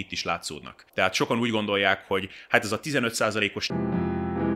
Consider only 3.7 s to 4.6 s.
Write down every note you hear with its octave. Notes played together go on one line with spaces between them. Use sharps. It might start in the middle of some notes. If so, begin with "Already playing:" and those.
Already playing: F2 C3 E3 G#3
F2
C3 E3 G#3